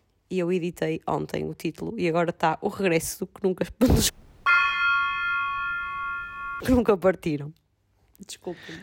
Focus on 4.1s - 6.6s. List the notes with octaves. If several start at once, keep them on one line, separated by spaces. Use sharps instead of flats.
C#6 F6 A6 C7 D#7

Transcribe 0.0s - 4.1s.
E eu editei ontem o título e agora está o regresso do que nunca, dos